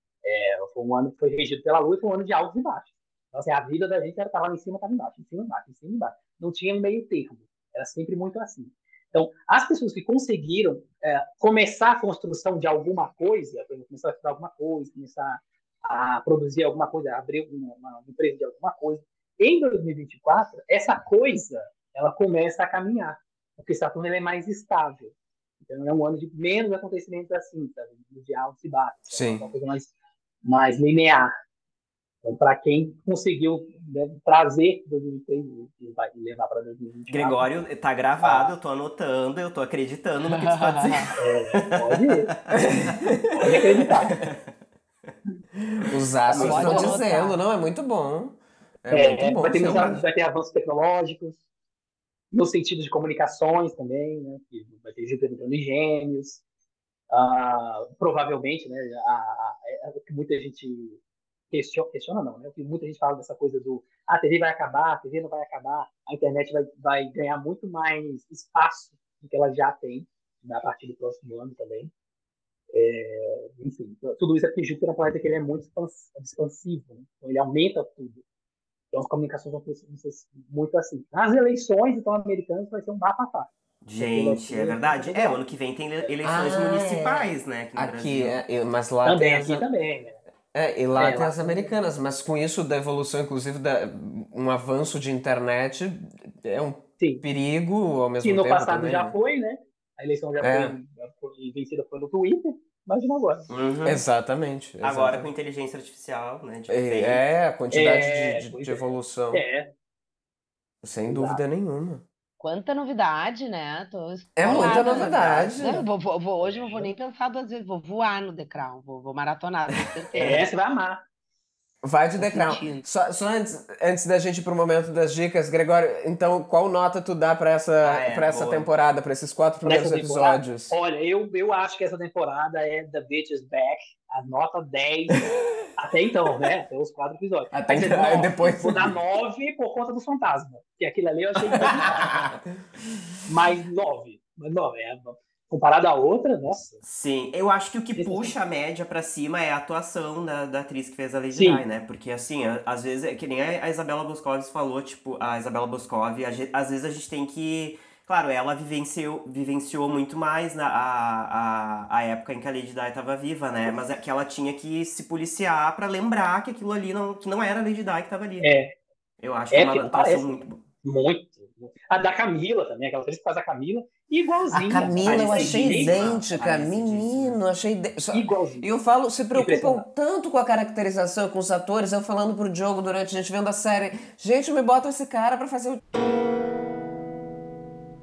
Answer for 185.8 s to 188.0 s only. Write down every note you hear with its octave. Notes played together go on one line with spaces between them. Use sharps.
C#3 E3 G#3 A#3 B3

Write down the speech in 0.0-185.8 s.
é, foi um ano que foi regido pela Lua e foi um ano de altos e baixos. Então, assim, a vida da gente estava lá em cima, estava embaixo, em cima, embaixo, em cima, embaixo. Não tinha meio termo. Era sempre muito assim. Então, as pessoas que conseguiram é, começar a construção de alguma coisa, começar a estudar alguma coisa, começar a produzir alguma coisa, abrir uma, uma empresa de alguma coisa, em 2024, essa coisa ela começa a caminhar, porque Saturno é mais estável. Então, é um ano de menos acontecimentos assim, sabe? de altos e baixos. Sim. É uma coisa mais, mais linear. Então, para quem conseguiu né, trazer 2003 e vai levar para 2024. Gregório, tá gravado, eu tô anotando, eu tô acreditando no que tu tá dizendo. É, pode ir. pode acreditar. Os astros estão dizendo, não, é muito bom. É, É, muito bom. vai, ter, vai ter avanços tecnológicos, no sentido de comunicações também, né? que vai ter Júpiter entrando em gêmeos. Ah, provavelmente, né? A, a- é o que muita gente questiona, questiona não, né? O que muita gente fala dessa coisa do ah, a TV vai acabar, a TV não vai acabar, a internet vai, vai ganhar muito mais espaço do que ela já tem né, a partir do próximo ano também. É, enfim, tudo isso é porque Júpiter é um planeta que ele é muito expans- expansivo, né? então ele aumenta tudo. Então as comunicações vão ser, muito assim. Nas eleições, então, americanas vai ser um bafafá. Gente, é verdade. É, o ano que vem tem ele- eleições Ah, é. municipais, né? Aqui no Aqui, Brasil. é, eu- mas lá Também, tem aqui as, também, né? É, e lá É, tem lá as americanas, mas com isso da evolução, inclusive, da, um avanço de internet é um Sim. perigo ao mesmo Que no tempo passado também, já né? foi, né? A eleição já, É. foi, já foi vencida no Twitter. Imagina agora. Uhum. Exatamente. Agora com exatamente. inteligência artificial, né? de É, é, a quantidade É, de, de- pois de é. evolução, É, sem exato. dúvida nenhuma. Quanta novidade, né? Tô É muita novidade. Não, eu vou, vou- vou- hoje eu não vou nem pensar duas vezes, vou voar no The Crown, vou, vou maratonar, com certeza. é, você vai amar. Vai de sentindo. Só, só antes, antes da gente ir pro momento das dicas, Gregório, então qual nota tu dá pra essa, Ah, é, pra essa boa. temporada, pra esses quatro primeiros episódios? Olha, eu, eu acho que essa temporada é The Bitch is Back, a nota 10. até então, né? Até os quatro episódios. Até então, nove. depois- Vou dar 9 por conta do fantasma. Que aquilo ali eu achei Mas 9. Mas 9. É, comparado à outra, nossa. Sim, eu acho que o que Esse- puxa a média pra cima é a atuação da, da atriz que fez a Lady Sim. Di, né? Porque, assim, a- às vezes, é que nem a a Isabela Boscov falou, tipo, a Isabela Boscov, a às vezes a gente tem que... Claro, ela vivenciou, vivenciou muito mais na, a, a, a época em que a Lady Di estava viva, né? Mas é que ela tinha que se policiar pra lembrar que aquilo ali não, que não era a Lady Di que tava ali. É, Eu acho que É, é uma porque atuação parece- muito boa. muito. A da Camila também, aquela atriz que faz a Camila, igualzinha. A Camila eu achei idêntica, parecidíssima. menino, achei idêntica. Igualzinha. E eu falo, se preocupam tanto com a caracterização, com os atores, eu falando pro Diogo durante a gente vendo a série, gente, me bota esse cara pra fazer o